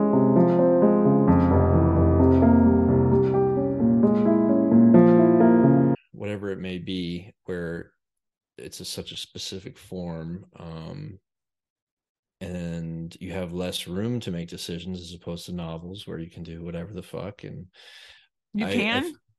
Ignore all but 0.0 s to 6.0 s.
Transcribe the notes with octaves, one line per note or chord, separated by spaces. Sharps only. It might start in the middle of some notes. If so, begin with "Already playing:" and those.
Already playing: E3 G#3 C#4
C3
F3
C4
G#3
C#3
F2
F1
E3
F1
C3
A#3
G3
C2
G3
G4
C#4
A#2
G#3
E4
C#4
A#2
F3
E4
A#3
C#3